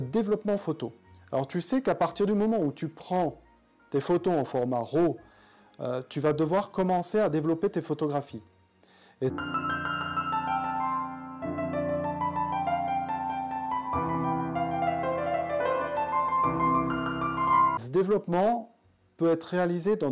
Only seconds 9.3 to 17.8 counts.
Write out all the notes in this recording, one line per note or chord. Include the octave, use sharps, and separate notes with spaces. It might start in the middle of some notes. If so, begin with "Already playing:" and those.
Already playing: F2 D3 F3
F6
E6
G6
F6
F6
E6
A5
G5
A5
C6
F2 D3 F3 E5
E5
D5
D5
A5
B5
A5
G5
F5
G5
A5
G5
A5
B5
E2 C3 E3 D6
B5
G5
G5
F5
G5
F5
E5
C5
D5
F5
E5
D5
B4
C5
D5
A5
C6
C6
C2 C3 E3 D6
C6
D6
F6
F6
D6
C6
C6
B5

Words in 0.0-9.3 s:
développement photo. Alors tu sais qu'à partir du moment où tu prends tes photos en format RAW, tu vas devoir commencer à développer tes photographies. Et